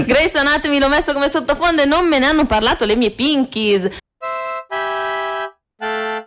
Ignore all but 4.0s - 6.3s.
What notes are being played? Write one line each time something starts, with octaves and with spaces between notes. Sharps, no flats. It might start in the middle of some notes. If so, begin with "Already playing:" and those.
C5 E5 E6
G4 E5 G#5 B5 G6
A3 F5 G5 A5 F#6